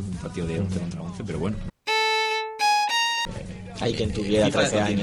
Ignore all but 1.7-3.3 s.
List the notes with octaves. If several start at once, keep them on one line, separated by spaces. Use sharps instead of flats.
A4
G#5
A#5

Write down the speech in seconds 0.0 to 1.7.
Un partido de 11 contra 11, pero bueno.